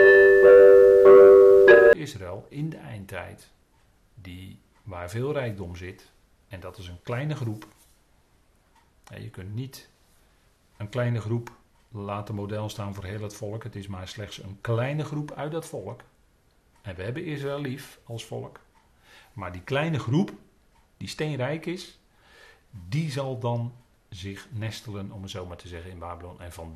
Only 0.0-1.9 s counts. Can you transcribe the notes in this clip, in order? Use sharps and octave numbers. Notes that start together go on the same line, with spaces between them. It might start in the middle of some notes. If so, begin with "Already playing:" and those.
Already playing: G4 B4 D5 A6
G4 B4 D5
G4 B4 D5
F#4 A#4 D5 G#6